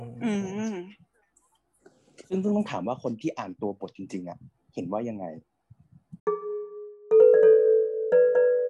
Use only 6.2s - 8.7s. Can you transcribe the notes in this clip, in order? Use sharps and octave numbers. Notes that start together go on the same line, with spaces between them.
G#4
A4
B4
D5
A4 C#5
B4 D5
B4 D5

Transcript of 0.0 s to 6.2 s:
อืมซึ่งซึ่งต้องถามว่าคนที่อ่านตัวบทจริง ๆอะเห็นว่ายังไง